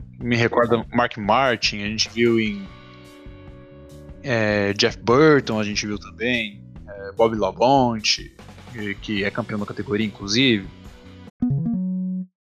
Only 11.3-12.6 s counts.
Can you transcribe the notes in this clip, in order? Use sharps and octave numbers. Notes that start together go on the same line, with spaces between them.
B3
C#3
E3
A#3
F#3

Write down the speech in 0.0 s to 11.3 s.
Me recorda Mark Martin, a gente viu em. É, Jeff Burton, a gente viu também. É, Bob Labonte, que é campeão da categoria, inclusive.